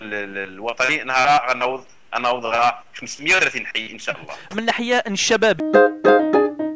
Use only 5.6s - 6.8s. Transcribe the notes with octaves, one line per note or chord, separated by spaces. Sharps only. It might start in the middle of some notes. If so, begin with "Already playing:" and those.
Already playing: D#4
G#4 C5 F5
D#4 G#4 C5 F5
D#4
D4 G#4 D5 G#5
D#4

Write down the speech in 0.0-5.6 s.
ال- ال- الوطني نهار غنوض غنوض غا 530 حي إن شاء الله. من ناحية الشباب